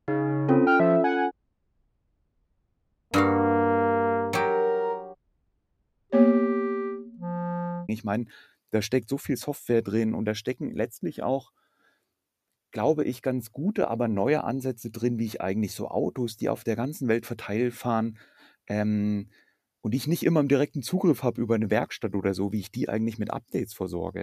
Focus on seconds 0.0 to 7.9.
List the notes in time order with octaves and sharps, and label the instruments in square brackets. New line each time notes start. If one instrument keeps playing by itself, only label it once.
[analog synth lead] C#3 [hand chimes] D#4
[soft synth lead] C4 [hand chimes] C#4 F4 A4
[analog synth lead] G5 [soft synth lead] F6
[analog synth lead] F3 [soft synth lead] E5
[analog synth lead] F#5 [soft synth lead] G#5
[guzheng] G2 F#4 F5 [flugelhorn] A#3
[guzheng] F#3 G4 [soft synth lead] A#4
[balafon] A#3 B3 C#5 [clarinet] G4
[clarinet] F3